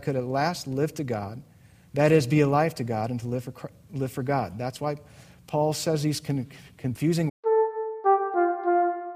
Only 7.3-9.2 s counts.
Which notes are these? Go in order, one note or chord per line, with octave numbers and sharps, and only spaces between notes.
A4
G4
F4
F4